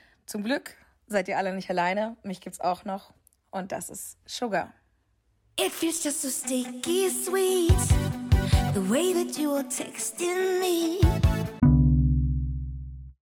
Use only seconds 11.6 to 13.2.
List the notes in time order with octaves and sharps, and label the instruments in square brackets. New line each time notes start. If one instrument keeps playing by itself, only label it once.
[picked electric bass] C2 D3 B3